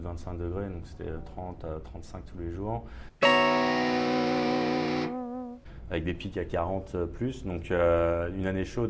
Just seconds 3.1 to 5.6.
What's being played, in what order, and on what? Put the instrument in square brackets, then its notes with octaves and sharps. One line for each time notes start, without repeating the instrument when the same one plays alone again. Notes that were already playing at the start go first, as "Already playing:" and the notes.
[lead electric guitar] D#3 F#4 [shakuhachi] B3 [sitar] C#5 [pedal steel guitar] E5 A#5